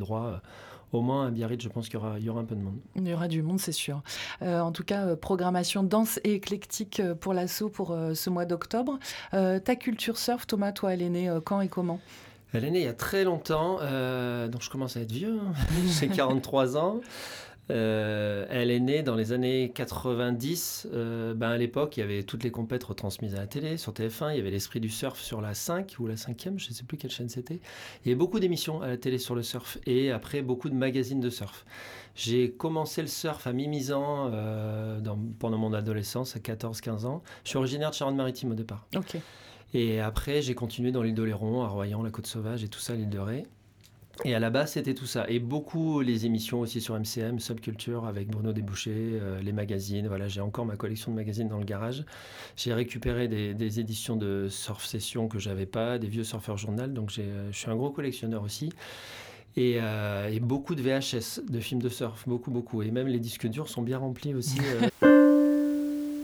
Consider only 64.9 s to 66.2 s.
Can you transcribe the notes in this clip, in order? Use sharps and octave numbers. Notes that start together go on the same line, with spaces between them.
D4 C5